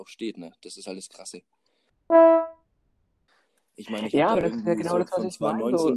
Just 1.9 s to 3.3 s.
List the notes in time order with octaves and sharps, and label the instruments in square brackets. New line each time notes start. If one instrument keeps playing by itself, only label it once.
[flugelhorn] E4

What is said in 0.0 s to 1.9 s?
auch steht, ne? Das ist halt das Krasse.